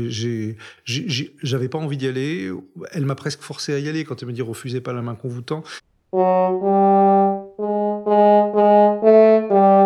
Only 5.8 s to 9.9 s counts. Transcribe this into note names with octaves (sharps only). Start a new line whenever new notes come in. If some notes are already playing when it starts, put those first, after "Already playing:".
F#3
G3
G#3
G#3
G#3
A3
G3